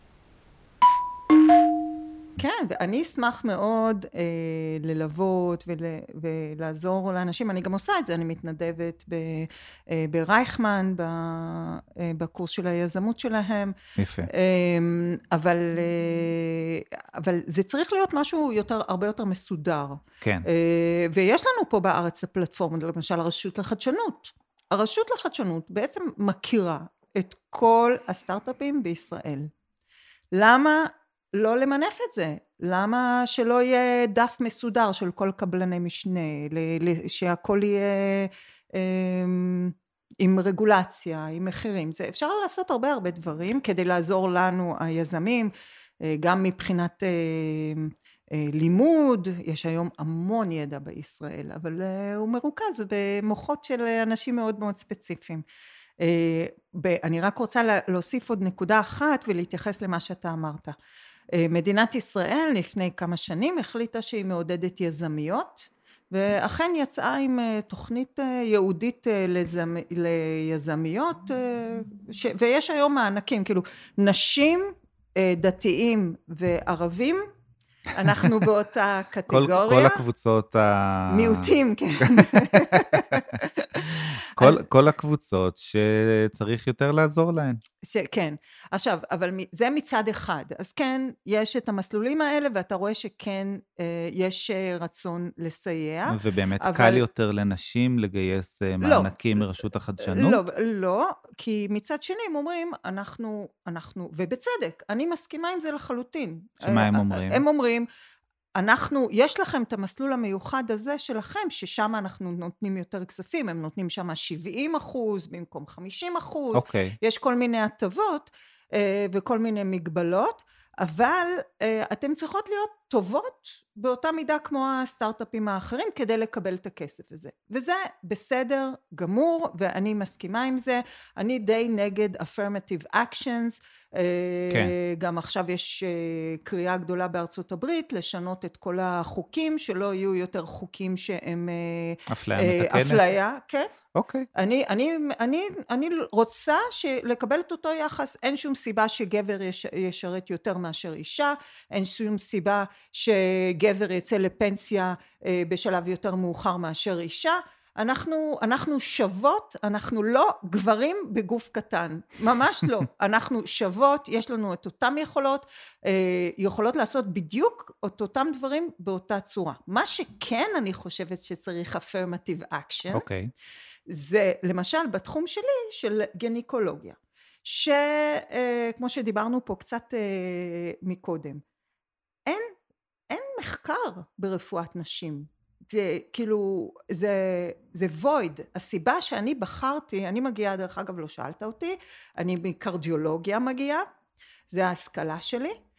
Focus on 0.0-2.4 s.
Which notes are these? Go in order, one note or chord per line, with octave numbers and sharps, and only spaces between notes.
B5
D#4
F5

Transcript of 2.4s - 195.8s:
כן, ואני אשמח מאוד אה, ללוות ול, ולעזור לאנשים. אני גם עושה את זה, אני מתנדבת ב, אה, ברייכמן, ב, אה, בקורס של היזמות שלהם. יפה. אה, אבל, אה, אבל זה צריך להיות משהו יותר, הרבה יותר מסודר. כן. אה, ויש לנו פה בארץ הפלטפורמה, למשל הרשות לחדשנות. הרשות לחדשנות בעצם מכירה את כל הסטארט-אפים בישראל. למה לא למנף את זה? למה שלא יהיה דף מסודר של כל קבלני משנה, שהכל יהיה אמ, עם רגולציה, עם מחירים, זה אפשר לעשות הרבה הרבה דברים כדי לעזור לנו היזמים, אה, גם מבחינת אה, אה, לימוד, יש היום המון ידע בישראל, אבל הוא מרוכז במוחות של אנשים מאוד מאוד ספציפיים. אה, אני רק רוצה להוסיף עוד נקודה אחת ולהתייחס למה שאתה אמרת. אה, מדינת ישראל לפני כמה שנים החליטה שהיא מעודדת יזמיות ואכן יצאה עם אה, תוכנית ייעודית לזמ... ליזמיות, ש... ויש היום מענקים, כאילו נשים, דתיים וערבים אנחנו באותה קטגוריה. כל, כל הקבוצות ה... מיעוטים, כן. כל, כל הקבוצות שצריך יותר לעזור להן. ש, כן. עכשיו, אבל זה מצד אחד. אז כן, יש את המסלולים האלה, ואתה רואה שכן אה, יש אה, רצון לסייע. ובאמת אבל... קל יותר לנשים לגייס אה, לא. מענקים לא, מרשות החדשנות? לא, לא, כי מצד שני הם אומרים, אנחנו, אנחנו, ובצדק, אני מסכימה עם זה לחלוטין. שמה הם אומרים? הם אומרים, אנחנו, יש לכם את המסלול המיוחד הזה שלכם, ששם אנחנו נותנים יותר כספים, הם נותנים שם 70 אחוז במקום 50 אחוז, okay. אוקיי. יש כל מיני הטבות אה, וכל מיני מגבלות, אבל אה, אתן צריכות להיות טובות באותה מידה כמו הסטארט-אפים האחרים כדי לקבל את הכסף הזה. וזה בסדר גמור ואני מסכימה עם זה. אני די נגד affirmative actions. אה, כן. גם עכשיו יש אה, קריאה גדולה בארצות הברית לשנות את כל החוקים, שלא יהיו יותר חוקים שהם... אפליה מתקנת? אפליה, כן. אוקיי. אני, אני, אני, אני רוצה לקבל את אותו יחס, אין שום סיבה שגבר יש, ישרת יותר מאשר אישה, אין שום סיבה שגבר יצא לפנסיה אה, בשלב יותר מאוחר מאשר אישה, אנחנו, אנחנו שוות, אנחנו לא גברים בגוף קטן, ממש לא. אנחנו שוות, יש לנו את אותן יכולות, אה, יכולות לעשות בדיוק את אותם דברים באותה צורה. מה שכן אני חושבת שצריך affirmative action, okay. אוקיי. זה למשל בתחום שלי של גניקולוגיה, שכמו אה, שדיברנו פה קצת מקודם, אין מחקר ברפואת נשים. זה כאילו, זה, זה וויד. הסיבה שאני בחרתי, אני מגיעה, דרך אגב, לא שאלת אותי, אני מקרדיולוגיה מגיעה, זה ההשכלה שלי,